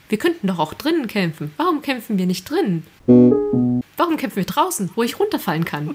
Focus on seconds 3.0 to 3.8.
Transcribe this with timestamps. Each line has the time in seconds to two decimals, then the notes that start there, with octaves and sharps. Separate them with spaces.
3.08 B2 D4
3.31 G#4
3.53 B2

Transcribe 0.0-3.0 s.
Wir könnten doch auch drinnen kämpfen. Warum kämpfen wir nicht drinnen?